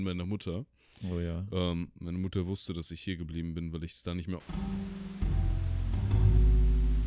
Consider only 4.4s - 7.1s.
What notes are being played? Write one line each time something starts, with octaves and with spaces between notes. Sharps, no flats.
F3 G3
F1 A2
G2
G#1 B2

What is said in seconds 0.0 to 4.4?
meiner Mutter. Oh ja. Ähm, meine Mutter wusste, dass ich hier geblieben bin, weil ich es da nicht mehr